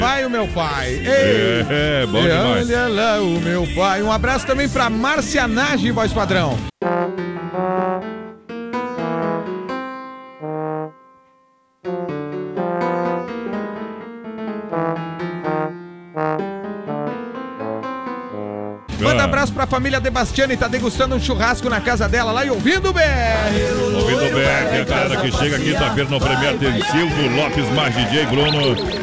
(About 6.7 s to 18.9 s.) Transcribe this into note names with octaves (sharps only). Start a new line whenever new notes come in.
F3 G3
F#3
F3
E3
F3 F#3
G3
A3
A#3
B3
E3 A#3
G#3
F#3
C4
D#3
F3 F#3
D3
F#3
F3 G3
B3
B3
A#3
G3
G#3
A3
A#3
A3
A3
G#3
D#3 E3
E3
F3
D#3 F3
D#3
G3
G#3
D3 A3
B3
A#3
C4
A2 C#4
C4
B3
G#2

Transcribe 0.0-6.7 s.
Vai o Meu Pai. Ei, É, é, bom demais. Olha lá o meu pai. Um abraço também pra Márcia Nage, voz padrão.